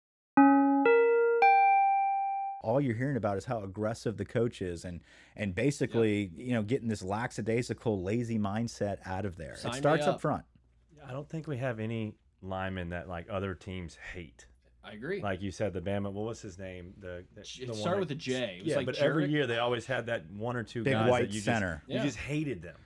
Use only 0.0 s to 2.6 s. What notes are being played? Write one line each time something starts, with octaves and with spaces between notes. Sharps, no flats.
C#4
A#4
G5